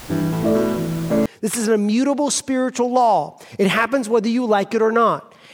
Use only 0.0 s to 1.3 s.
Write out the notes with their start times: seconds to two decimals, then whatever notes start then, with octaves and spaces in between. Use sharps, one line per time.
0.09 G2 E3
0.32 A2
0.43 A3 E4 A4 D5
0.54 B2
0.76 E3
1.10 C#3 A3 E4 D5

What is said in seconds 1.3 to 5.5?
This is an immutable spiritual law. It happens whether you like it or not.